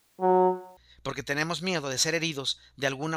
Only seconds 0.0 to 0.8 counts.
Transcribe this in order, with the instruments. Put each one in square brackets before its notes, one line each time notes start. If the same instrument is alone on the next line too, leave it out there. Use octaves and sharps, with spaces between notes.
[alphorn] F#3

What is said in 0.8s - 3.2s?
porque tenemos miedo de ser heridos de alguna